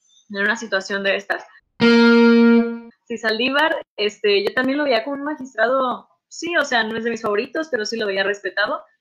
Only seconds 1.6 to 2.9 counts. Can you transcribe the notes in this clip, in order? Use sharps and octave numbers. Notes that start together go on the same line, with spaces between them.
A#3